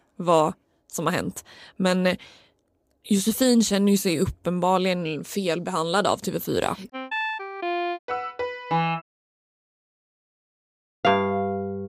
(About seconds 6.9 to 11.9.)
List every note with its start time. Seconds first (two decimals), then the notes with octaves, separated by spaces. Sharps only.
6.94 C4
7.12 A5
7.39 G4
7.62 F4
8.08 B4 F#5 E6
8.39 B4
8.71 E3
11.05 G2 F5